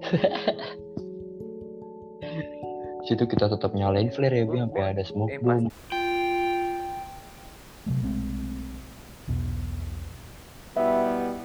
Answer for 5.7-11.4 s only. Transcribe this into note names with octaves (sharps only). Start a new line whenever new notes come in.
F4 G5
C3 F#3 A3
B1 G#3 A3 C4
B1 E2 B2
B2 G3 B3 E4 E5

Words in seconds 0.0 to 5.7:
situ kita tetap nyalain flare ya bi sampai ada smoke Eh, pasti.